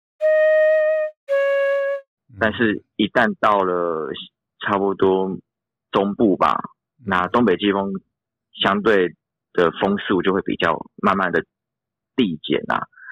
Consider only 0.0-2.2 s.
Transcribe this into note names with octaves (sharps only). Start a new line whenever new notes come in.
D#5
C#5